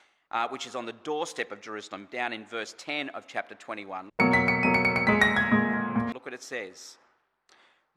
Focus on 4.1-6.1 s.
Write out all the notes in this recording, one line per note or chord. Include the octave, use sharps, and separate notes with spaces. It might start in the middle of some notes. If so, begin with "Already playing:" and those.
B2 F#3 A#3 C#7
B6
C#7
B2 F#3 A#3 D#7
C#7
C#7
C#7
A#2 G#3 B6
A#6
G#6
A#2 G#3
A#2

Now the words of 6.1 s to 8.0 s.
Look what it says.